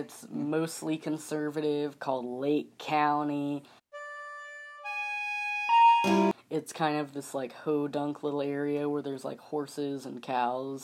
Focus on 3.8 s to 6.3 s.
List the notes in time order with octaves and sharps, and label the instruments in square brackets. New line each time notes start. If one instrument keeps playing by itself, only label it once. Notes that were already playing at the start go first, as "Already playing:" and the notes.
[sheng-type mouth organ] D5
G#5
[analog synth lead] A#5
[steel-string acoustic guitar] G3 E4 F4